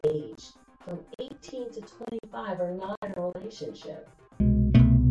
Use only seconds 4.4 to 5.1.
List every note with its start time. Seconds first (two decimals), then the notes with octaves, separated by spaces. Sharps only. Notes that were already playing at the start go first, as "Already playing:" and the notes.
Already playing: C2 B2 G#3
4.74 C2 B2 A3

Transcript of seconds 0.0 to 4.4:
aged from 18 to 25 are not in a relationship,